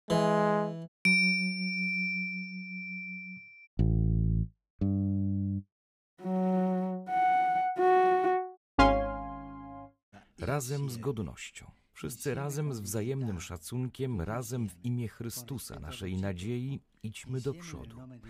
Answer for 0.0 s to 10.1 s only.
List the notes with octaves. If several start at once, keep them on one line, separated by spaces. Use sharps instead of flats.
E3 G#3
F#3 D7
A1
G2
F#3
F#5
F#4
G#1 C#4 F5 G#5 C6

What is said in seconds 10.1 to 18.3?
razem z godnością. Wszyscy razem z wzajemnym szacunkiem, razem w imię Chrystusa, naszej nadziei, idźmy do przodu.